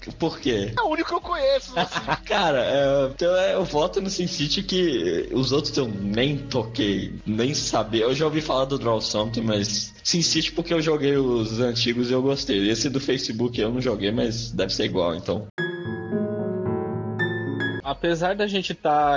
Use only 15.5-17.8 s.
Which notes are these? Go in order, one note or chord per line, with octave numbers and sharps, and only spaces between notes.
F3 G#6
A2
G#3
F#3
A2
A2
F3 A6
C#3
G#6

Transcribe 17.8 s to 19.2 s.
Apesar da gente tá.